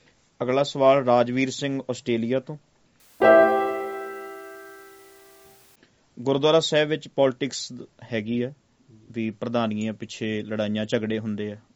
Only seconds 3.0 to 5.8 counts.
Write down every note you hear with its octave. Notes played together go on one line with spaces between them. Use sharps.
E4 G4 C5 E5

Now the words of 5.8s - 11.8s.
ਗੁਰਦੁਆਰਾ ਸਾਹਿਬ ਵਿੱਚ ਪੋਲਿਟਿਕਸ ਹੈਗੀ ਹੈ ਵੀ ਪ੍ਰਧਾਨੀਆਂ ਪਿੱਛੇ ਲੜਾਈਆਂ ਝਗੜੇ ਹੁੰਦੇ ਆ।